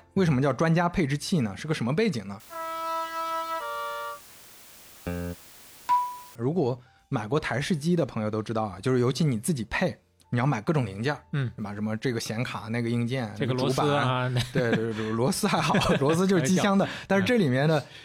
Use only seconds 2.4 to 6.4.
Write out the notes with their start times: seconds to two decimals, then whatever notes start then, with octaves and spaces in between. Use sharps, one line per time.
2.51 E4
3.60 A#4 D5
5.07 F2
5.89 B5